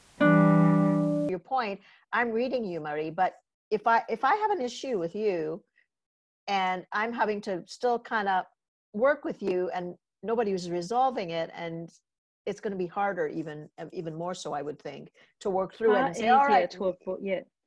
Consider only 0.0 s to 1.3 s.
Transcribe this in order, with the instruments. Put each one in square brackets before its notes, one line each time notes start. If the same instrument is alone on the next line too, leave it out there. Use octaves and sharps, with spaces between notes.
[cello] E3 G3 [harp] D4